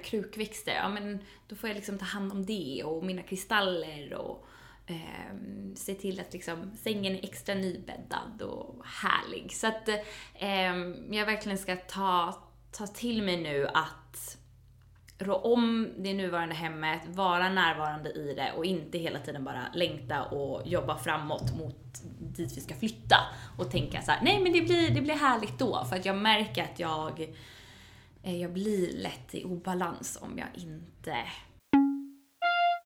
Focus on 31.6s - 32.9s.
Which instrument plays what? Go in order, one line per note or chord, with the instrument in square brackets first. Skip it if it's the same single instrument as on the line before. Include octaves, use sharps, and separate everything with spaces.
[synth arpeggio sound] C#4
[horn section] F5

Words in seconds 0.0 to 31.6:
krukväxter, ja men då får jag liksom ta hand om det och mina kristaller och eh, se till att liksom sängen är extra nybäddad och härlig. Så att eh, jag verkligen ska ta, ta till mig nu att rå om det nuvarande hemmet, vara närvarande i det och inte hela tiden bara längta och jobba framåt mot dit vi ska flytta och tänka så här: nej men det blir, det blir härligt då. För att jag märker att jag, eh, jag blir lätt i obalans om jag inte